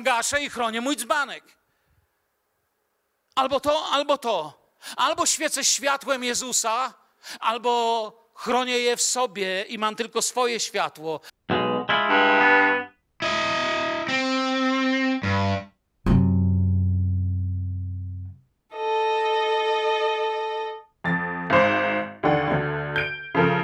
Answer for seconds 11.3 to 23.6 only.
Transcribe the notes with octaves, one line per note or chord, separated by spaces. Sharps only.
B1 B2 G#3
G#3 E4 F4
G2
B3
E4 D#5
C4
G2
F#2 C3
A4 D#5
F2 A6
G#1 G#2 C5 D6
D#2 D3 D#3 D5 F#5
D2 D3
G6 D7
C#3 F3 A4 A#4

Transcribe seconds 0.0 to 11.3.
gaszę i chronię mój dzbanek. Albo to, albo to. Albo świecę światłem Jezusa, albo chronię je w sobie i mam tylko swoje światło.